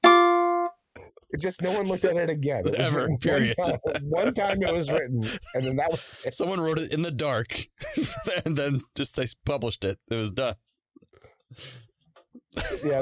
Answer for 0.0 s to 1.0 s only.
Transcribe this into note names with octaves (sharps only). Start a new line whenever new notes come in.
F4 D6